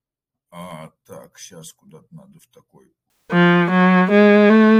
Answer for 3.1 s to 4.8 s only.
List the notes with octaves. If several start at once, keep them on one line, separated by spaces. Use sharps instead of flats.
F3
F#3
G#3
A3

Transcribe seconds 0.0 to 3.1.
а, так, сейчас куда-то надо в такой,